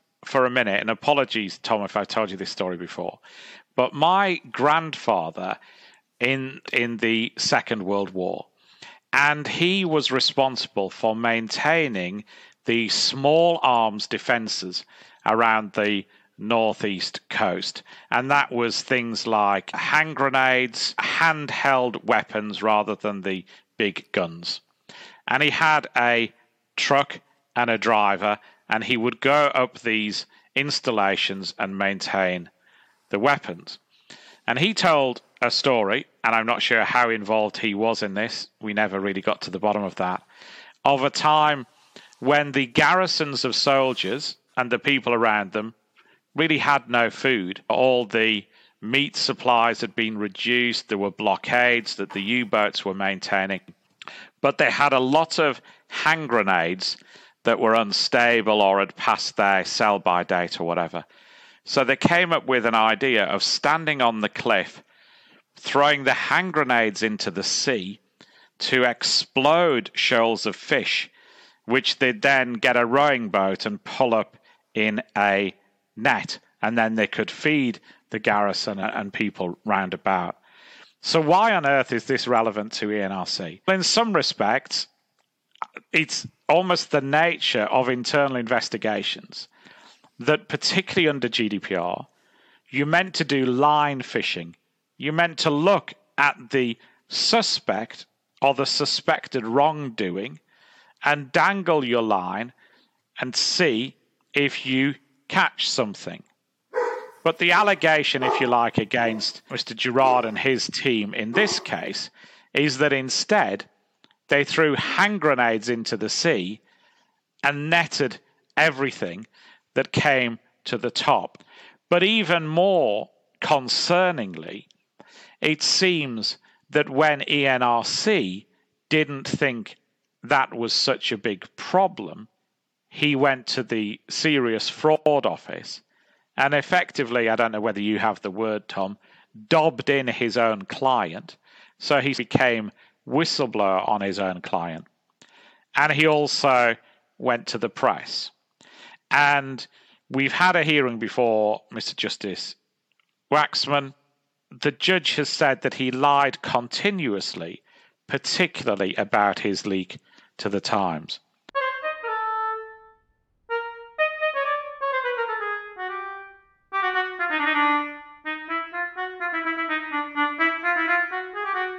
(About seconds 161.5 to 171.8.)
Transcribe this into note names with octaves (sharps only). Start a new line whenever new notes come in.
C#5
C5
D#5
A#4
A4
A#4
D#5
D#5
C#5
D5
C#5
C5
B4
A#4
A4
G#4
F#4
G4
G4
F#4
F#4
F4
D#4
D4
D#4
D4
D#4
E4
F4
F#4
F4
E4
E4
E4
D#4
D4
D4
E4
F4
E4
F4
F#4
G#4
G4
F#4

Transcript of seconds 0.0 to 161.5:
for a minute, and apologies, Tom, if I've told you this story before, but my grandfather in in the Second World War, and he was responsible for maintaining the small arms defences around the northeast coast. And that was things like hand grenades, handheld weapons rather than the big guns. And he had a truck and a driver and he would go up these installations and maintain the weapons. And he told a story, and I'm not sure how involved he was in this. We never really got to the bottom of that. Of a time when the garrisons of soldiers and the people around them really had no food. All the meat supplies had been reduced, there were blockades that the U boats were maintaining, but they had a lot of hand grenades that were unstable or had passed their sell by date or whatever. So they came up with an idea of standing on the cliff, throwing the hand grenades into the sea to explode shoals of fish, which they'd then get a rowing boat and pull up in a net, and then they could feed the garrison and people round about. So, why on earth is this relevant to ENRC? In some respects, it's almost the nature of internal investigations that particularly under GDPR, you're meant to do line fishing. You're meant to look at the suspect or the suspected wrongdoing and dangle your line and see if you catch something. But the allegation, if you like, against Mr. Gerard and his team in this case is that instead they threw hand grenades into the sea and netted everything that came to the top. But even more concerningly, it seems that when ENRC didn't think that was such a big problem, he went to the Serious Fraud Office and effectively, I don't know whether you have the word, Tom, dobbed in his own client. So he became whistleblower on his own client. And he also went to the press. And we've had a hearing before, Mr. Justice Waksman. The judge has said that he lied continuously, particularly about his leak to the Times.